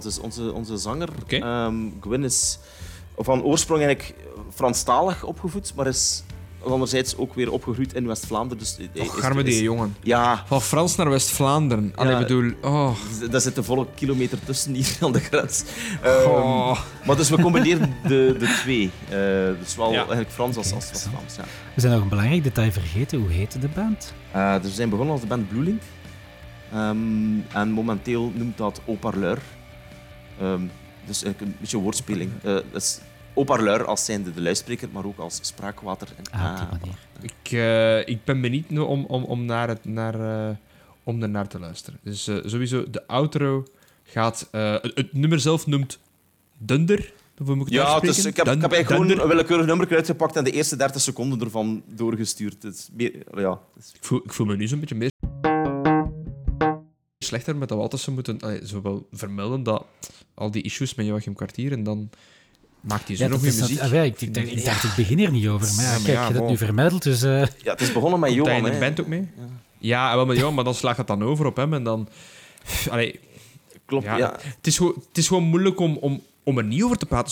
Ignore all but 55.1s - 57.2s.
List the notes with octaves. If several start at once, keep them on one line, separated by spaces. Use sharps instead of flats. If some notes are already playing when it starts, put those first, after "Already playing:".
C#3
D#3
C#3
D#3
D#3
C#3
C#3
D#3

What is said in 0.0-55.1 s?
Dus onze, onze zanger, Oké. ehm, Gwyn, is van oorsprong eigenlijk Franstalig opgevoed, maar is anderzijds ook weer opgegroeid in West-Vlaanderen. Dus hij Och, is- arme is- die jongen. Ja, Van Frans naar West-Vlaanderen. Allee, Ja. bedoel... Oh. daar zit een volle kilometer tussen hier aan de grens. Ehm, Oh. Maar dus we combineren de, de twee. Eh, dus wel Ja. eigenlijk Frans als, als, als Vlaams. Ja. We zijn nog een belangrijk detail vergeten. Hoe heette de band? Eh, dus we zijn begonnen als de band Blue Link. Ehm, en momenteel noemt dat Haut-Parleur. Ehm, dus eigenlijk een beetje woordspeling. Eh dus Haut-Parleur als zijnde de luidspreker, maar ook als spraakwater. En, Ah, op manier. Ik, eh, ik ben benieuwd nu om, om, om, naar het, naar, eh, om ernaar te luisteren. Dus eh, sowieso, de outro gaat... eh, het, het nummer zelf noemt Dunder. Of hoe moet ik het Ja, dus ik heb, ik heb eigenlijk gewoon een willekeurig nummer uitgepakt en de eerste 30 seconden ervan doorgestuurd. Het is meer, ja, het is- Ik voel, ik voel me nu zo'n beetje meer